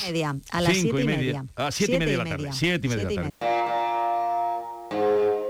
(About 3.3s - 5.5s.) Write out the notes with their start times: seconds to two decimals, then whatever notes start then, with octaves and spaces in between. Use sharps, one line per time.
3.41 A#2
3.66 A#2
4.91 G#2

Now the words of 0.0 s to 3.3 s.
Media, a las 7 y, media. A ah, 7 y media de la tarde. 7 y media de la tarde.